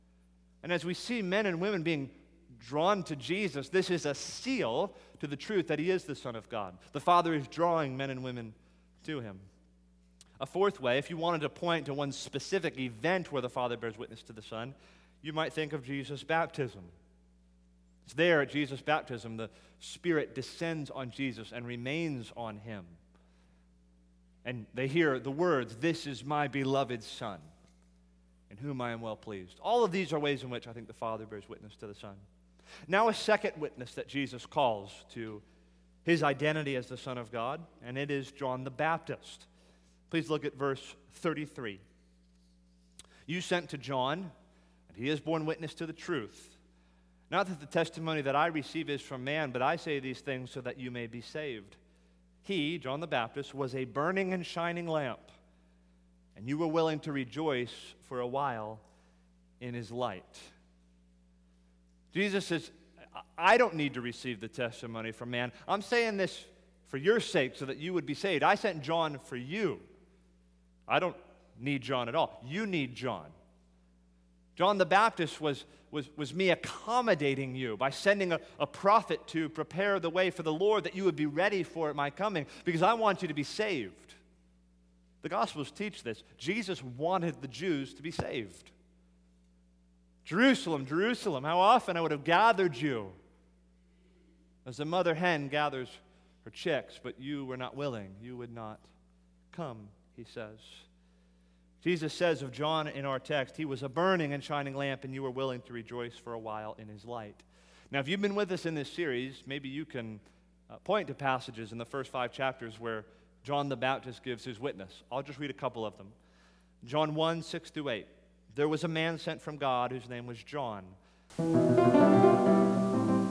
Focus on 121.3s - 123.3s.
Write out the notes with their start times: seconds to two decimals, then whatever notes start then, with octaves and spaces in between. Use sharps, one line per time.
121.38 E3
121.54 B2 E4
121.69 B2
121.78 F4
121.84 B2
121.94 D4
122.00 G3 E4
122.13 B2 G4
122.23 F4
122.31 B2
122.46 G3 E4
122.62 G3
122.77 G3
122.93 A2 C4
123.08 G3 C4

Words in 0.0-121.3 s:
And as we see men and women being drawn to Jesus, this is a seal to the truth that he is the Son of God. The Father is drawing men and women to him. A fourth way, if you wanted to point to one specific event where the Father bears witness to the Son, you might think of Jesus' baptism. It's there at Jesus' baptism, the Spirit descends on Jesus and remains on him. And they hear the words, This is my beloved Son, in whom I am well pleased. All of these are ways in which I think the Father bears witness to the Son. Now, a second witness that Jesus calls to his identity as the Son of God, and it is John the Baptist. Please look at verse 33. You sent to John, and he has borne witness to the truth. Not that the testimony that I receive is from man, but I say these things so that you may be saved. He, John the Baptist, was a burning and shining lamp, and you were willing to rejoice for a while in his light. Jesus says, I don't need to receive the testimony from man. I'm saying this for your sake so that you would be saved. I sent John for you. I don't need John at all. You need John. John the Baptist was, was, was me accommodating you by sending a, a prophet to prepare the way for the Lord that you would be ready for my coming because I want you to be saved. The Gospels teach this. Jesus wanted the Jews to be saved. Jerusalem, Jerusalem, how often I would have gathered you as a mother hen gathers her chicks, but you were not willing. You would not come, he says. Jesus says of John in our text, he was a burning and shining lamp, and you were willing to rejoice for a while in his light. Now, if you've been with us in this series, maybe you can uh, point to passages in the first five chapters where John the Baptist gives his witness. I'll just read a couple of them. John 1 6 through 8. There was a man sent from God whose name was John.